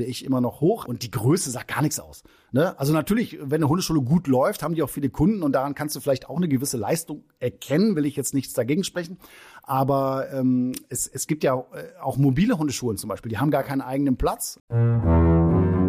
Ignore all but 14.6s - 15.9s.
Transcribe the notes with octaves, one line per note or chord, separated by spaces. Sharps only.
A#2
E2
F#2